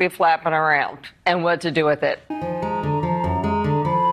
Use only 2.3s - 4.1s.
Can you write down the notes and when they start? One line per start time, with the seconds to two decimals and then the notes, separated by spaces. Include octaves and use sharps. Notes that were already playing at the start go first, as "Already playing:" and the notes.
Already playing: D#4 G#5
2.41 F3
2.62 G#3 A#5
2.83 D3
3.03 F3
3.24 F#2
3.44 G#3
3.64 D3
3.85 F3 B5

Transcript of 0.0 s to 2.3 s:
be flapping around and what to do with it.